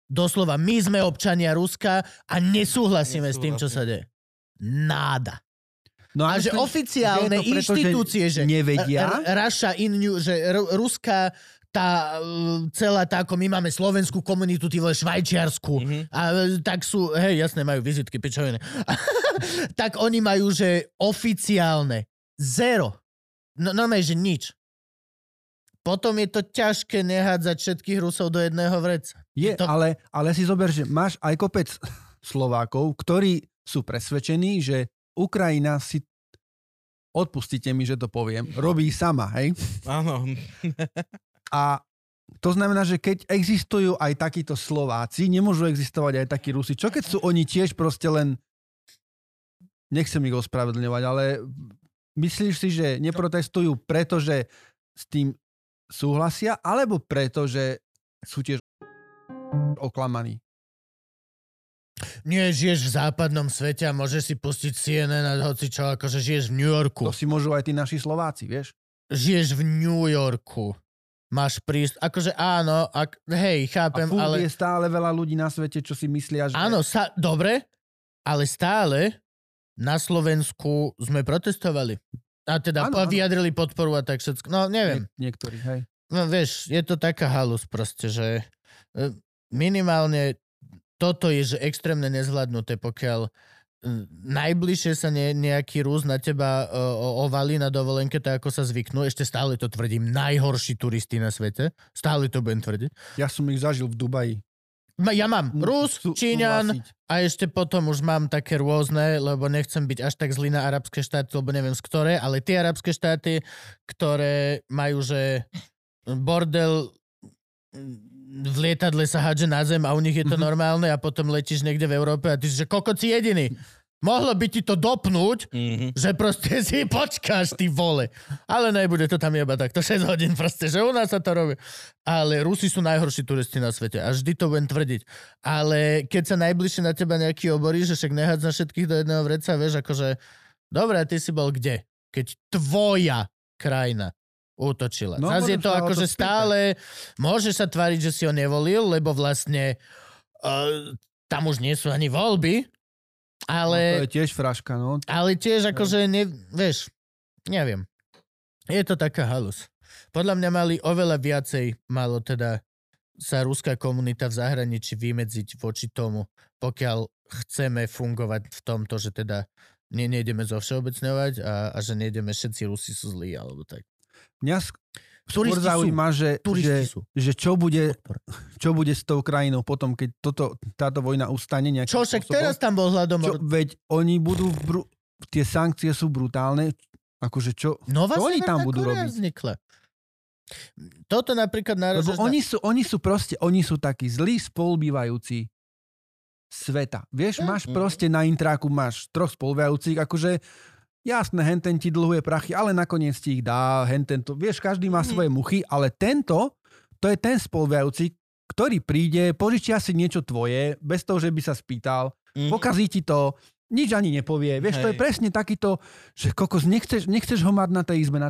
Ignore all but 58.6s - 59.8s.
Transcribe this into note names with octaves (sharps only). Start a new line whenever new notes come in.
G#4
C4
D3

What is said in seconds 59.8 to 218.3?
oklamaní? Nie, žiješ v západnom svete a môžeš si pustiť CNN a hoci čo, akože žiješ v New Yorku. To si môžu aj tí naši Slováci, vieš? žiješ v New Yorku. Máš prísť, akože áno, ak, hej, A chápem, furt ale je stále veľa ľudí na svete, čo si myslia, že... áno, sa, dobre, ale stále na Slovensku sme protestovali. A teda áno. vyjadrili podporu a tak všetko. No, neviem. Nie, niektorí, hej. No, vieš, je to taká halus proste, že e, minimálne toto je že extrémne nezvládnuté, pokiaľ mm, najbližšie sa ne, nejaký Rus na teba o, ovalí na dovolenke, tak ako sa zvyknú, ešte stále to tvrdím, najhorší turisti na svete, stále to budem tvrdiť. Ja som ich zažil v Dubaji. Ja mám Rus, Číňan a ešte potom už mám také rôzne, lebo nechcem byť až tak zlý na arabské štáty, lebo neviem z ktoré, ale tie arabské štáty, ktoré majú, že bordel v lietadle sa hádže na zem a u nich je to Mhm. normálne a potom letíš niekde v Európe a ty si, že kokot si jediný. Mohlo by ti to dopnúť, Mhm. že proste si počkáš, ty vole. Ale nebude to tam iba takto 6 hodín proste, že u nás sa to robí. Ale Rusi sú najhorší turisti na svete a vždy to budem tvrdiť. Ale keď sa najbližšie na teba nejaký oborí, že však nehádza všetkých do jedného vreca, vieš, akože dobre, ty si bol kde? Keď tvoja krajina útočila. No, No, Zas je to akože stále, môže sa tváriť, že si ho nevolil, lebo vlastne uh, tam už nie sú ani voľby, ale... No, to je tiež fraška, no. Ale tiež akože, ne, vieš, neviem. Je to taká halus. Podľa mňa mali oveľa viacej, malo teda sa ruská komunita v zahraničí vymedziť voči tomu, pokiaľ chceme fungovať v tomto, že teda ne, nejdeme zo všeobecňovať a, a že nejdeme všetci Rusi sú zlí, alebo tak. Mňa sk- skôr Turisti sú. zaujíma, že, Turisti že, sú. že čo, bude, čo bude s tou krajinou potom, keď toto, táto vojna ustane nejakým Čo však spôsobom. teraz tam bol Čo, hladomor? veď oni budú, bru- tie sankcie sú brutálne, akože čo, Nová čo oni tam budú robiť? vznikla. Toto napríklad Lebo náražaš oni sú, oni sú proste, oni sú takí zlí spolubývajúci sveta. Vieš, Mm. máš proste na intráku, máš troch spolubývajúcich, akože jasné, henten ti dlhuje prachy, ale nakoniec ti ich dá, henten to, vieš, každý má Mhm. svoje muchy, ale tento, to je ten spolubývajúci, ktorý príde, požičia si niečo tvoje, bez toho, že by sa spýtal, Mhm. pokazí ti to, nič ani nepovie. Vieš, to je Hej. presne takýto, že kokos, nechceš, nechceš ho mať na tej izbe, na